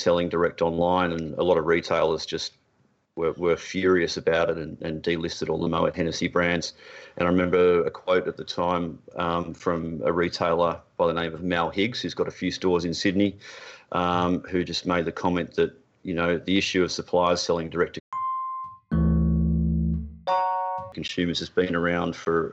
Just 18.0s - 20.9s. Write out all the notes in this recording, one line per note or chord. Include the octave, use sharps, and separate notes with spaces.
C6
D2 E3 A3
C#5 F#5 A#5 C#6